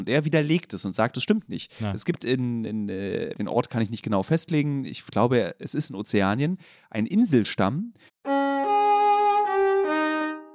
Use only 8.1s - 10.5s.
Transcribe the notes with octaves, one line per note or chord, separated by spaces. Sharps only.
C#4
G#4
G4
D#4